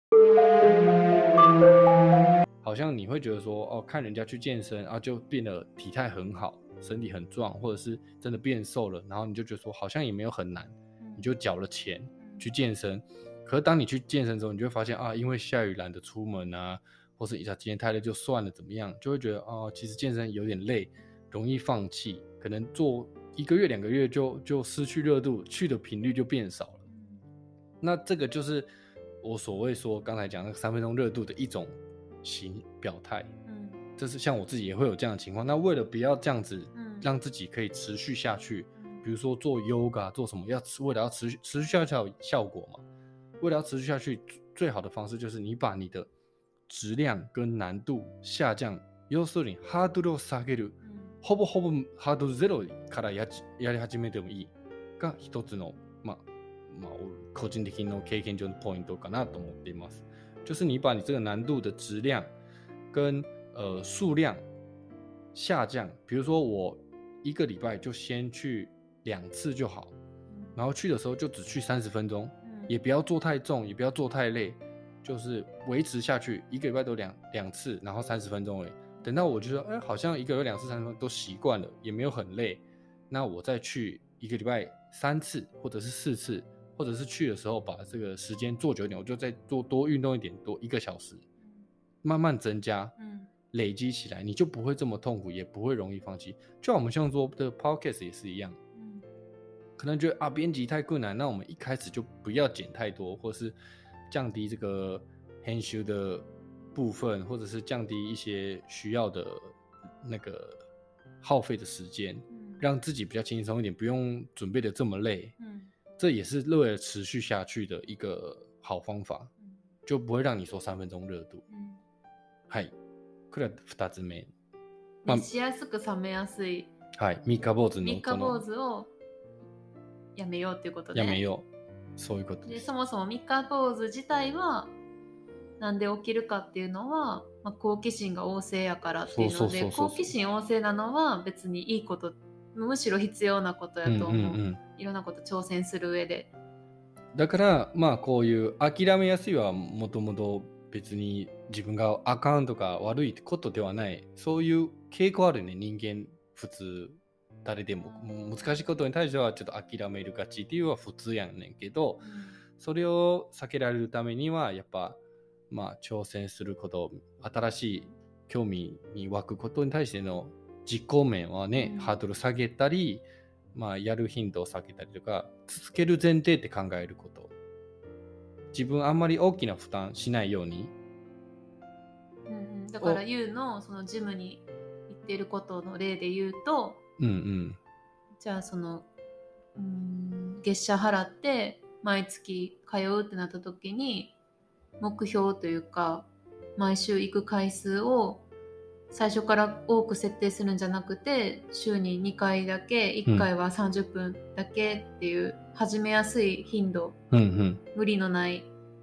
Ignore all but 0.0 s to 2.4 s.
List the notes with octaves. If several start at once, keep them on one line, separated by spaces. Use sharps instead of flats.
G#3 A4
F5
F3 G#4
F5
E3 E5
D6
E3 C5
G#5
F3 F5